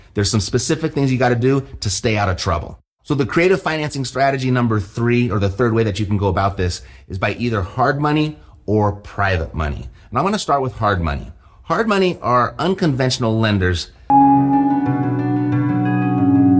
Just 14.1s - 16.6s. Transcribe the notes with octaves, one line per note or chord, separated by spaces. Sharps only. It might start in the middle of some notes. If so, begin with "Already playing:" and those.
Already playing: C#3 F#3 C#4 G#5
C#2
C#3
D4
B3
B2
F#3
D4
B3
B2
F#3
G#4
C#4
G#2
F#3